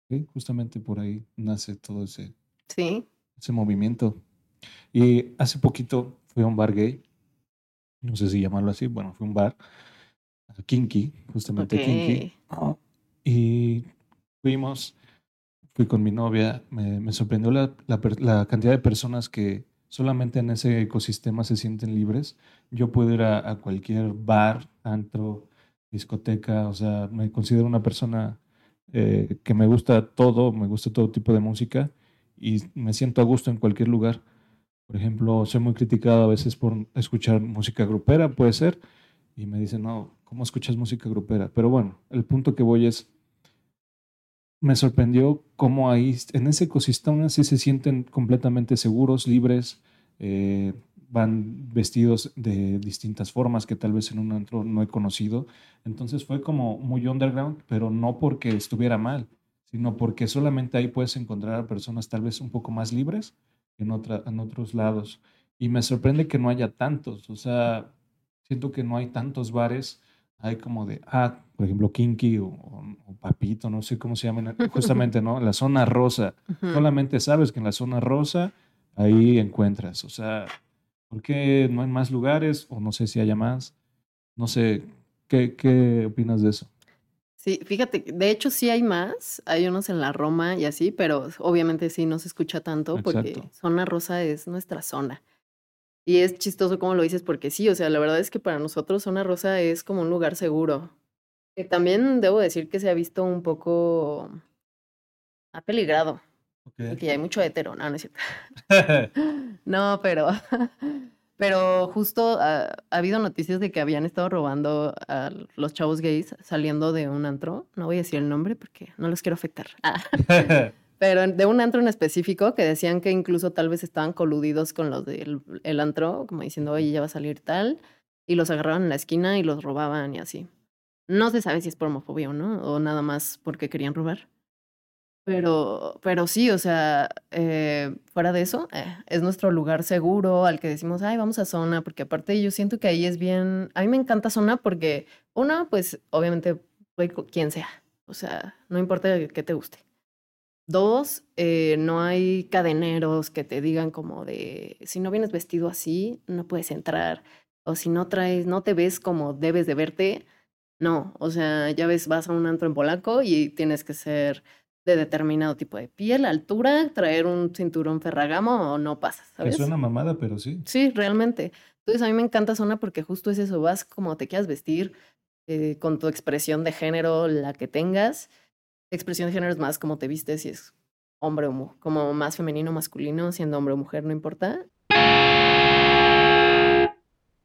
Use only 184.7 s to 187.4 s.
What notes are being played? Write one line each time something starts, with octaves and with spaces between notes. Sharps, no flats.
F4 G#4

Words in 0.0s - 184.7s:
justamente por ahí nace todo ese, Sí, ese movimiento. Y hace poquito fui a un bar gay, no sé si llamarlo así, bueno, fue un bar, kinky, justamente kinky. Y fuimos, fui con mi novia, me, me sorprendió la, la per- la cantidad de personas que solamente en ese ecosistema se sienten libres. Yo puedo ir a, a cualquier bar, antro, discoteca, o sea, me considero una persona eh, que me gusta todo, me gusta todo tipo de música y me siento a gusto en cualquier lugar. Por ejemplo, soy muy criticado a veces por escuchar música grupera, puede ser, y me dicen, no, cómo escuchas música grupera. Pero bueno, el punto que voy es, me sorprendió cómo ahí, en ese ecosistema, sí se sienten completamente seguros, libres, eh, van vestidos de distintas formas que tal vez en un antro no he conocido. Entonces fue como muy underground, pero no porque estuviera mal, sino porque solamente ahí puedes encontrar a personas tal vez un poco más libres en, otra, en otros lados. Y me sorprende que no haya tantos, o sea, siento que no hay tantos bares, hay como de, ah, por ejemplo, Kinky o, Papito, no sé cómo se llaman, justamente, ¿no? La zona rosa. Solamente sabes que en la zona rosa ahí encuentras, o sea, ¿por qué no hay más lugares? O no sé si haya más. No sé, ¿qué, qué opinas de eso? Sí, fíjate, de hecho sí hay más, hay unos en la Roma y así, pero obviamente sí no se escucha tanto porque zona rosa es nuestra zona. Y es chistoso como lo dices porque sí, o sea, la verdad es que para nosotros zona rosa es como un lugar seguro. Que también debo decir que se ha visto un poco apeligrado. Okay. que hay mucho hetero, no, no es cierto. no, pero Pero justo ha, habido noticias de que habían estado robando a los chavos gays saliendo de un antro. No voy a decir el nombre porque no los quiero afectar. Ah. Pero de un antro en específico que decían que incluso tal vez estaban coludidos con los del el antro, como diciendo, oye, ya va a salir tal. Y los agarraban en la esquina y los robaban y así. No se sabe si es por homofobia o no, o nada más porque querían robar. Pero, pero sí, o sea, eh, fuera de eso, eh, es nuestro lugar seguro al que decimos, ay, vamos a zona, porque aparte yo siento que ahí es bien, a mí me encanta zona porque, una, pues obviamente, quien sea, o sea, no importa que te guste. Dos, eh, no hay cadeneros que te digan como de, si no vienes vestido así, no puedes entrar, o si no traes, no te ves como debes de verte, no, o sea, ya ves, vas a un antro en polaco y tienes que ser de determinado tipo de piel, altura, traer un cinturón ferragamo o no pasas, ¿sabes? Es una mamada, pero sí. Sí, realmente. Entonces a mí me encanta Zona porque justo es eso, vas como te quieras vestir, eh, con tu expresión de género, la que tengas. Expresión de género es más como te vistes, si es hombre o como más femenino o masculino, siendo hombre o mujer, no importa.